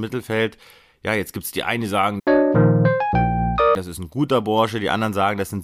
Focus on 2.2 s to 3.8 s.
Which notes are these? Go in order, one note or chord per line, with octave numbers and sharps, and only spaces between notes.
D4 F#4 C#5 D#5
A#2 D#3 F3
C5
G#5
A#1 G5
A#4 D5 D6 D#6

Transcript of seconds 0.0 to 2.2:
Mittelfeld. Ja, jetzt gibt's die einen, die sagen,